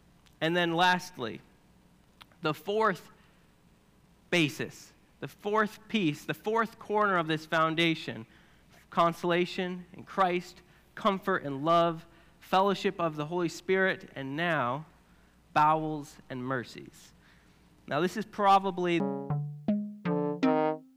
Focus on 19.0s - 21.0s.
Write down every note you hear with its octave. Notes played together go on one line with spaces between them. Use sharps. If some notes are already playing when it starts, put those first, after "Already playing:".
Already playing: C#3 G3
D3
G#3
D3 F3
D#3 C4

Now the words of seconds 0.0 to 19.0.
And then lastly, the fourth basis, the fourth piece, the fourth corner of this foundation consolation in Christ, comfort and love, fellowship of the Holy Spirit, and now bowels and mercies. Now, this is probably